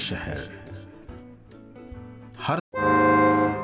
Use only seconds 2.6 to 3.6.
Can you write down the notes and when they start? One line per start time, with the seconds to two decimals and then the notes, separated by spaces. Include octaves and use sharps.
2.75 D#2 G#2 C5